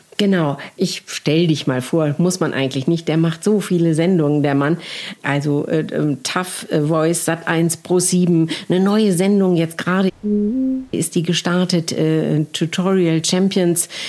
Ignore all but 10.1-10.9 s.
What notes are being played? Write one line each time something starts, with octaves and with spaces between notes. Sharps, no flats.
G#3
C4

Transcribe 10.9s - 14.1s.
ist die gestartet, äh, Tutorial Champions.